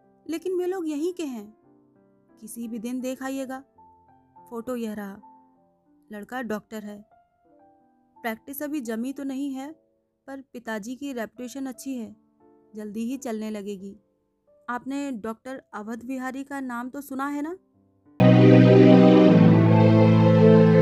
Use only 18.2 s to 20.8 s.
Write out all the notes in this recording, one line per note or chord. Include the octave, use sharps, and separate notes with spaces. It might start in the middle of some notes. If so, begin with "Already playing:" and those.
Already playing: B2 F#3 C4 D#4 B4 D#5
G4 B4
A2 E3 A3
A4 C5